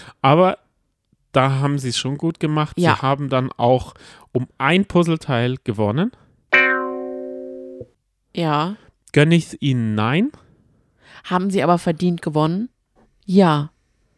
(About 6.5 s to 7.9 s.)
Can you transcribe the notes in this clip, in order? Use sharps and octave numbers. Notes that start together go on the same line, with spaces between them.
C4 F#4 D5